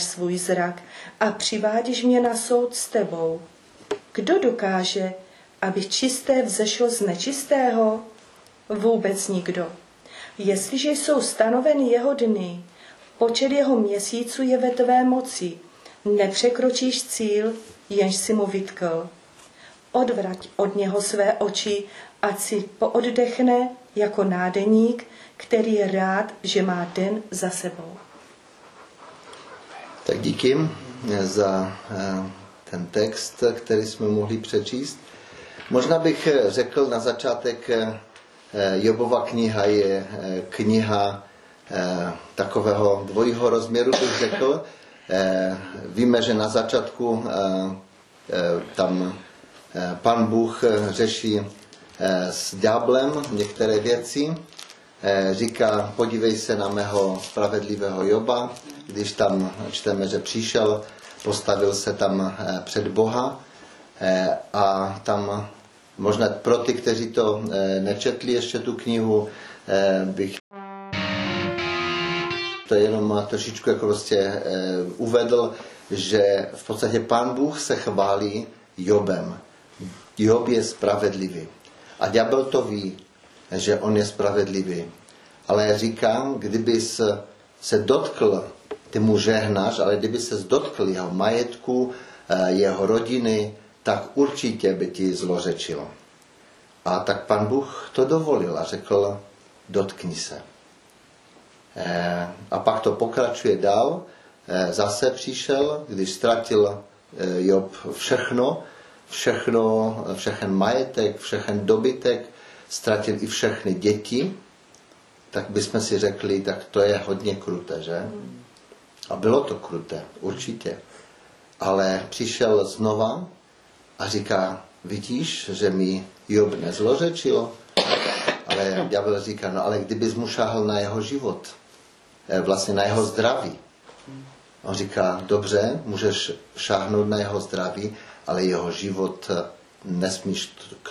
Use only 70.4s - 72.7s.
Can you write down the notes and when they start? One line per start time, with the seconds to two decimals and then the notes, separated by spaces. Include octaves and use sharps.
70.52 G3
70.93 G2 F#3 D#4
71.25 F4
71.59 E4 G#4
72.31 G4